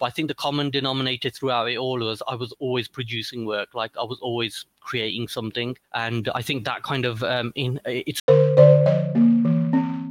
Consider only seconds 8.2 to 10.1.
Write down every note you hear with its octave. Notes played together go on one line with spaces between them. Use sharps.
D3 A#4 C5
D3 C5 D5
F3 C#5 D#5
A#3
E3
C4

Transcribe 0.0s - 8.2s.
But I think the common denominator throughout it all was I was always producing work. Like I was always creating something, and I think that kind of um, in it's